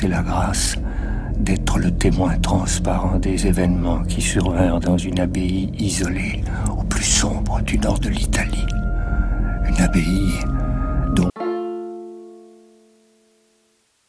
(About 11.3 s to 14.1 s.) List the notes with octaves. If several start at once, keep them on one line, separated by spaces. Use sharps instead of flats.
A3 F4